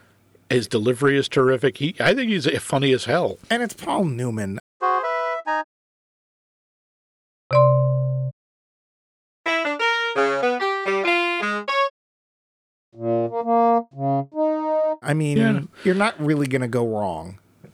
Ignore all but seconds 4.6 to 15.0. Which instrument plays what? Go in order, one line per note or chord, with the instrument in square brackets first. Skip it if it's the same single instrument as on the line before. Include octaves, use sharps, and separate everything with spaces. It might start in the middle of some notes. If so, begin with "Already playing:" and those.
[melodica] F#4 [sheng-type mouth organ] G#4 C5
[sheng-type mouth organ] B4 [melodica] E5
[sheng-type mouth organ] D#4 G#5 [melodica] A#5
[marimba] C3 D5 C6
[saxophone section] E4
D4
A#4
C#3
B3
G4
G3
F4
G#3
C#5
[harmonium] A#2
A#3
A#3
C#3
D#4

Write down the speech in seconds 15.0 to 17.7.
I mean, Yeah. you're not really going to go wrong.